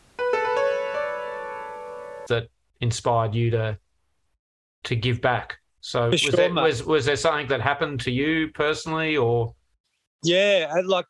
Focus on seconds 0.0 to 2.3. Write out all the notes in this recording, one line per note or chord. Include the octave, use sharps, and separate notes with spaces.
B4
A4
B4
C#5
D5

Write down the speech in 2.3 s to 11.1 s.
that inspired you to to give back. So was, sure, there, was, was there something that happened to you personally, or? Yeah, like